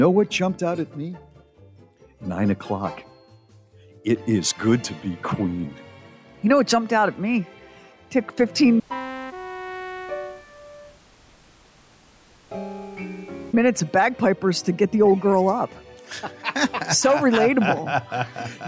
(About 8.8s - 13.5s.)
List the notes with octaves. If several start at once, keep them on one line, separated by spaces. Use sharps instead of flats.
C4 B5
F#4
D5
G3 G#4 C#5 D#5 E5
F#3 D#4 C#7 D7 E7
F2 D3 G#3 C#4 F4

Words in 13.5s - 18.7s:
minutes of bagpipers to get the old girl up. So relatable.